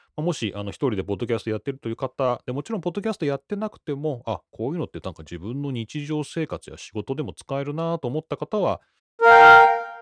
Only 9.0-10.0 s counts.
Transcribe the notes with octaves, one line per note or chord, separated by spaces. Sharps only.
A#4 F5 G5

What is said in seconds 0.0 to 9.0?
もし、あの、一人でポッドキャストやってるという方、でもちろん、ポッドキャストやってなくても、あ、こういうのってなんか自分の日常生活や仕事でも使えるなと思った方は、